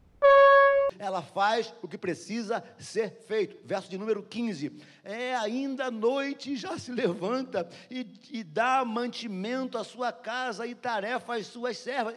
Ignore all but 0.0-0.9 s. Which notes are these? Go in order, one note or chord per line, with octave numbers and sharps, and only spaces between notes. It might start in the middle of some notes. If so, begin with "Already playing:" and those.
C#5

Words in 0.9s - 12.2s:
Ela faz o que precisa ser feito. Verso de número 15: É ainda noite já se levanta e, e dá mantimento à sua casa e tarefa às suas servas.